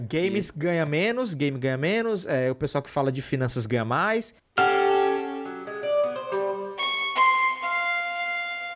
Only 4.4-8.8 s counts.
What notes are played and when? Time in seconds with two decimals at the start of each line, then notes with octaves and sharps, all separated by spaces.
4.58 C#4 G4 A4 F#5 F6
5.45 F#3
5.67 G#3
5.83 D5
6.04 B3
6.16 C5
6.32 G3
6.78 C#6
7.15 C6
7.63 F5